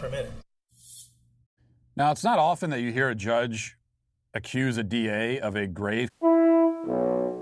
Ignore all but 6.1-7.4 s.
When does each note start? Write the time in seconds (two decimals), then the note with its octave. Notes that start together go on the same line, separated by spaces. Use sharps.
6.23 E4
6.86 B1